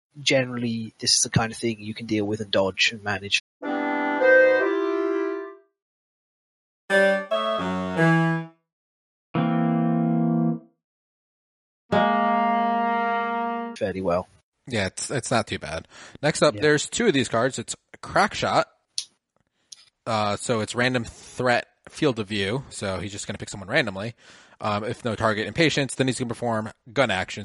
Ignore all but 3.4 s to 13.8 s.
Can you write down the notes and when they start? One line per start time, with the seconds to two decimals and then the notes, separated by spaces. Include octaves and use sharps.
3.63 E3 G3 B3 C4 D4
4.20 B2 B3 D#4 C5
4.60 E4 F4 G4
6.90 G3 D4 G4 C#5 D5
7.32 A3 C#5 D#5 E5
7.59 F#2 F#3
7.97 E3
9.35 E3 A#3 C4
11.92 G#3 A#3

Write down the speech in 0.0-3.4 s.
generally this is the kind of thing you can deal with and dodge and manage